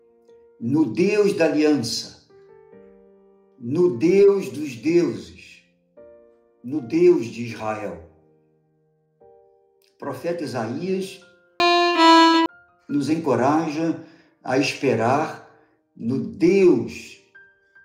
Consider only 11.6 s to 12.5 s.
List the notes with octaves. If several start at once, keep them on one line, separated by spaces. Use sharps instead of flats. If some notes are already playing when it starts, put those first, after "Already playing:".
Already playing: F4
E4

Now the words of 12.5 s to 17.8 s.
nos encoraja a esperar no Deus